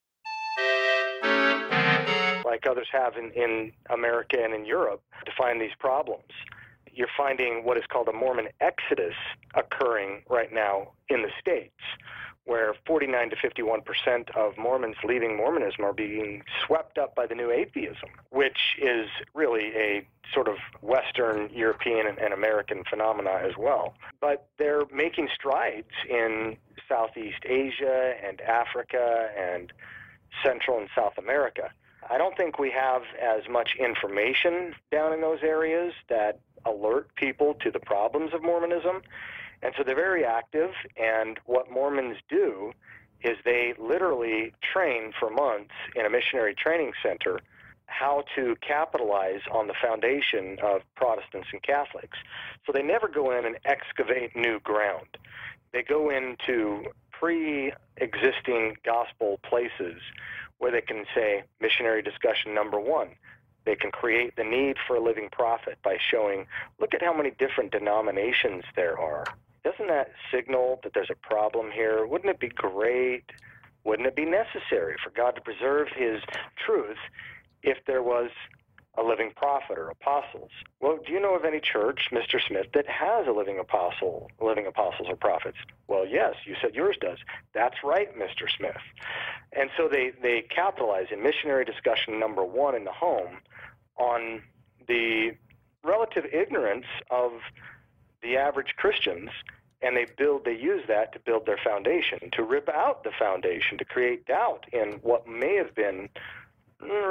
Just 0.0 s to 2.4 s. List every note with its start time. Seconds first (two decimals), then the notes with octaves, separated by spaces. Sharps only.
0.25 A5
0.57 G4 C5 D#5 E5
1.22 A3 C#4 D#4 G4 A4 C#5
1.70 D3 D#3 F3 G#3 B3 C4
2.06 F#3 G#4 A4 F#5 A#5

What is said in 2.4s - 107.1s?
like others have in, in America and in Europe to find these problems. You're finding what is called a Mormon exodus occurring right now in the States, where 49 to 51 percent of Mormons leaving Mormonism are being swept up by the new atheism, which is really a sort of Western European and, and American phenomena as well. But they're making strides in Southeast Asia and Africa and Central and South America. I don't think we have as much information down in those areas that alert people to the problems of Mormonism. And so they're very active, and what Mormons do is they literally train for months in a missionary training center how to capitalize on the foundation of Protestants and Catholics. So they never go in and excavate new ground. They go into pre existing gospel places where they can say, missionary discussion number one. They can create the need for a living prophet by showing, look at how many different denominations there are doesn't that signal that there's a problem here? Wouldn't it be great? Wouldn't it be necessary for God to preserve His truth if there was a living prophet or apostles? Well, do you know of any church, Mr. Smith, that has a living apostle, living apostles or prophets? Well, yes, you said yours does. That's right, Mr. Smith. And so they, they capitalize in missionary discussion number one in the home on the relative ignorance of the average Christians and they build they use that to build their foundation to rip out the foundation to create doubt in what may have been mm,